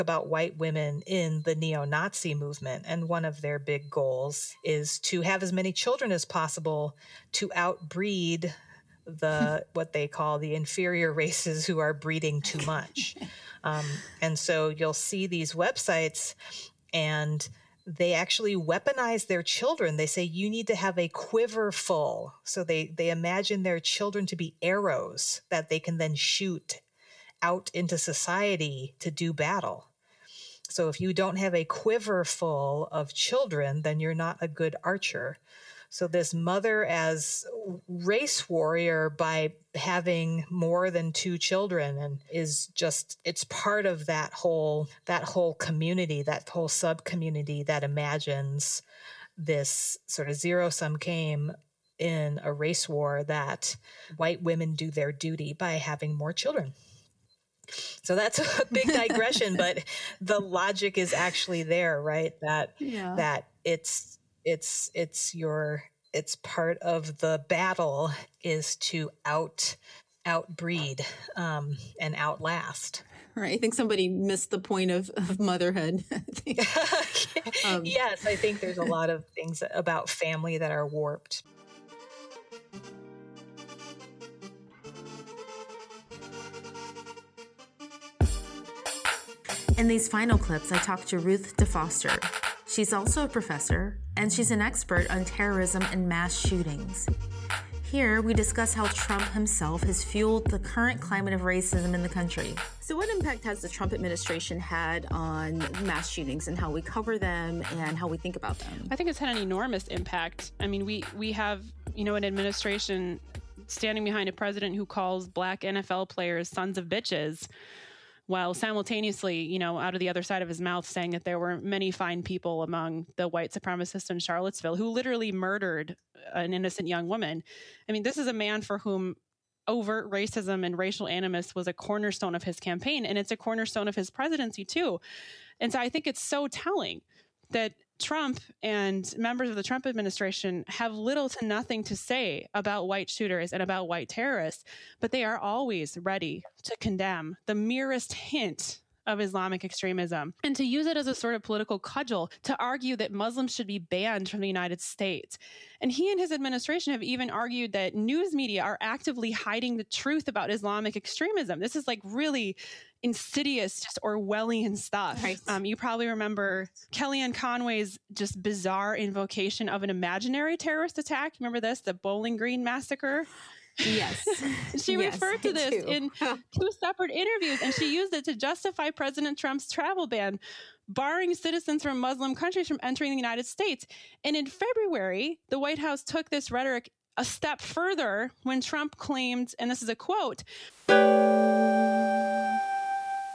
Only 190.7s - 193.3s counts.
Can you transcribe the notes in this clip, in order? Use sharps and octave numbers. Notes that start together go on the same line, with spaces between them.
A3 G4 B4 C#5 D5 G5